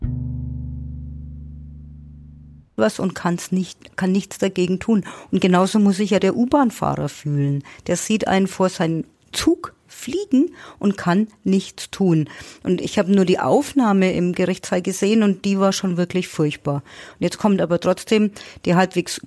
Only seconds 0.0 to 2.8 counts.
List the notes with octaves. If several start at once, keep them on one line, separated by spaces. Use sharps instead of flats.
D2 B2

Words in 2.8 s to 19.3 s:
was und kann's nicht, kann nichts dagegen tun. Und genauso muss sich ja der U-Bahn-Fahrer fühlen. Der sieht einen vor seinen Zug fliegen und kann nichts tun. Und ich habe nur die Aufnahme im Gerichtssaal gesehen und die war schon wirklich furchtbar. Und jetzt kommt aber trotzdem die halbwegs